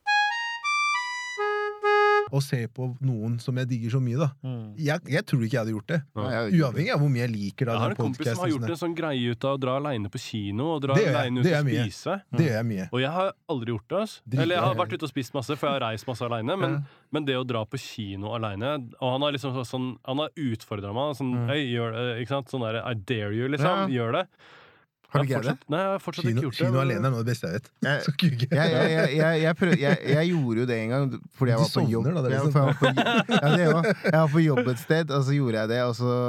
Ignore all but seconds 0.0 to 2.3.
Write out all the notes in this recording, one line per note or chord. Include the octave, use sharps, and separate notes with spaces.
G#5
A#5
D6
B5
G#4
G#4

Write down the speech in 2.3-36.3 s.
og se på noen som jeg digger så mye. da Jeg, jeg tror ikke jeg hadde gjort det. Ikke. Uavhengig av hvor mye jeg liker da, Jeg har en kompis som har gjort en sånn greie ut av å dra aleine på kino og dra aleine ut Det og er mye. spise. Det gjør jeg mye. Og jeg har aldri gjort det. ass. Dritbra. Eller jeg har vært ute og spist masse, for jeg har reist masse aleine. Men, men det å dra på kino aleine Og han har liksom sånn Han har utfordra meg. Sånn, Hei, gjør det, ikke sant? Sånn der, I dare you, liksom. Gjør det. Har du ikke det? Nei, jeg har fortsatt Kino, ikke gjort det. kino alene er noe av det beste jeg vet. Jeg- jeg, jeg, jeg, jeg, jeg, prøv, jeg, jeg gjorde jo det en gang fordi jeg var på jobb. sovner da, liksom. jeg, var på, ja, det også. jeg var på jobb et sted, og så gjorde jeg det, og så